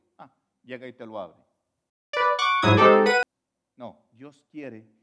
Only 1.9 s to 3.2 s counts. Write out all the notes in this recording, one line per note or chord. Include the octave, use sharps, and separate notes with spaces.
B4 D5
F#5 C#6 D6
G#2 F#3 E4 D#6 G#6
G#3 C4 D#4 G4 A4 D5
B4 F#5 D#7